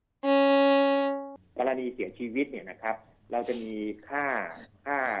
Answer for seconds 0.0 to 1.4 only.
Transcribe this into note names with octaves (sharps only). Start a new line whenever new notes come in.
C#4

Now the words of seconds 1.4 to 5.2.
กรณีเสียชีวิตเนี่ยนะครับเราจะมีค่าค่า